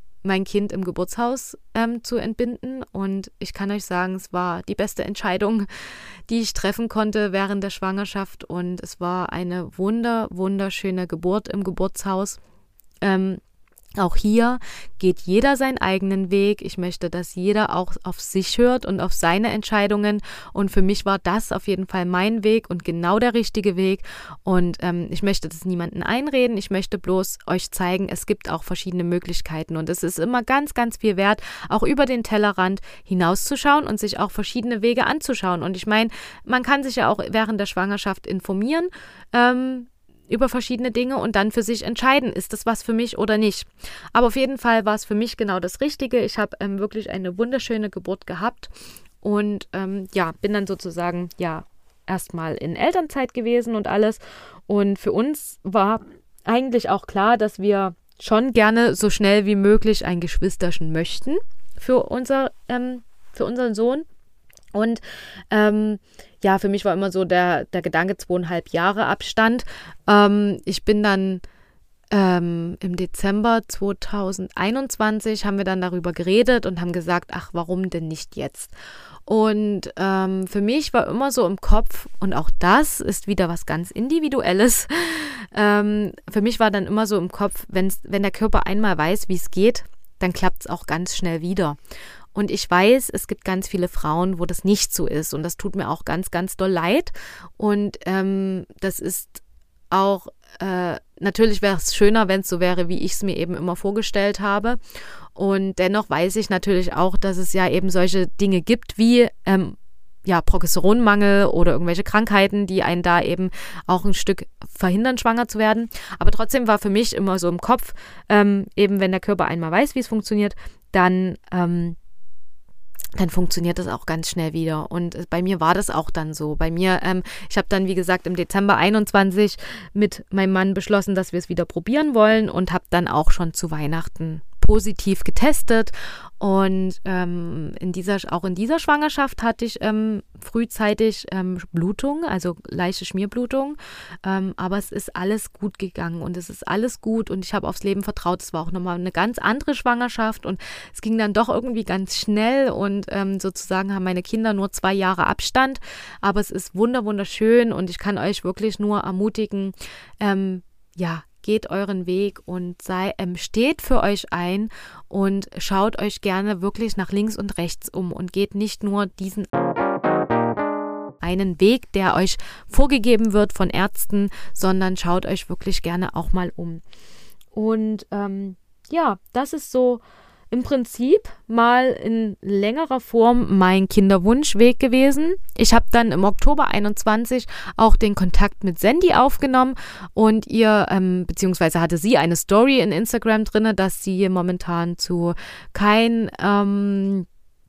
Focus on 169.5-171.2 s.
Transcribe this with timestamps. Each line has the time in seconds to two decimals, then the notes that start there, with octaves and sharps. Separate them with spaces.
169.53 C#3 F3 A#3
169.76 G3 C#4 F4 A#4
170.04 D#3 F#3 G#3 C4 D#4 F#4
170.30 A#2 A#3 D#4 G4
170.57 G#3 D4